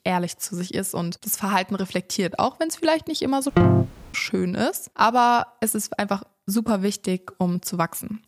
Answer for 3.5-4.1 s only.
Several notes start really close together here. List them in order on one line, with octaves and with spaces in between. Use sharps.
F3 G#2 C3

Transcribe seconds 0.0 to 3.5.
ehrlich zu sich ist und das Verhalten reflektiert, auch wenn es vielleicht nicht immer so